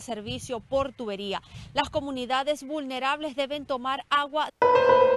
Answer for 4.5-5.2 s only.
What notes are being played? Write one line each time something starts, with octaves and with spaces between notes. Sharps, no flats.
B4
C5
B4